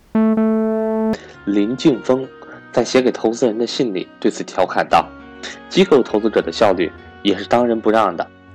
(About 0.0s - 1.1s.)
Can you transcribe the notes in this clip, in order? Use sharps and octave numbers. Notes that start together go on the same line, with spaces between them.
A3
A3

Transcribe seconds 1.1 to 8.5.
林敬峰在写给投资人的信里对此调侃道：“机构投资者的效率也是当仁不让的。”